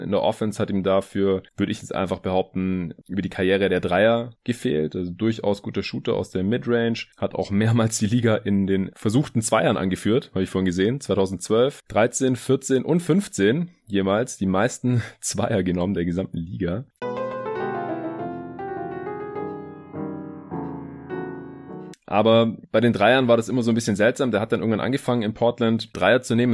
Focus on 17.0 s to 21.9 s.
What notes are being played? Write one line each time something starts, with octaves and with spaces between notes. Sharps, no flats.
B2 G#3 B4
C5
C5
A4
F#4
B2 G#3 G4
F4
E4
E4
F2 C3 E3 A3 F4
G4
F#4
F2 C3 E3 A3 F4
F#4
G#4
G#4
F#2 D#3 G3 G#4
F#2 D#3 G3
E2 C#3 F3 A3
E2 C#3 F3 A3 F#4
D#3 F#3 A3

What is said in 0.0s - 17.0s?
In der Offense hat ihm dafür, würde ich jetzt einfach behaupten, über die Karriere der Dreier gefehlt. Also durchaus guter Shooter aus der Midrange. Hat auch mehrmals die Liga in den versuchten Zweiern angeführt, habe ich vorhin gesehen. 2012, 13, 14 und 15 jemals die meisten Zweier genommen der gesamten Liga.